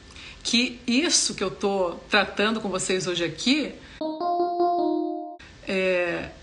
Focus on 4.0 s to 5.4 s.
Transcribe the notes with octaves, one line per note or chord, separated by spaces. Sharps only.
D#4
F4
F4
F4
D#4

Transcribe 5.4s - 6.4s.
é,